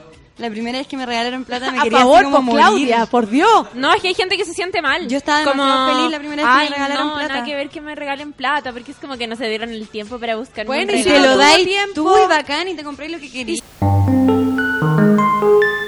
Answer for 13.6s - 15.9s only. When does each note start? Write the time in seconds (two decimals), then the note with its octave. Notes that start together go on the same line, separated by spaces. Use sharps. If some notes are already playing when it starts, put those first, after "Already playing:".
13.82 G2
14.08 C4
14.28 A4
14.58 F#6
14.82 D#3
14.98 G#3
15.18 C6
15.42 G#4
15.62 A6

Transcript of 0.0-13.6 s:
La primera vez que me regalaron plata me A quería favor, así como por morir. Claudia, por Dios. No, es que hay gente que se siente mal. Yo estaba demasiado feliz la primera vez que me regalaron no, plata". que ver que me regalen plata, porque es como que no se dieron el tiempo para buscar Bueno, un y si Te lo dais tiempo. tú y bacán y te compréis lo que Y querías.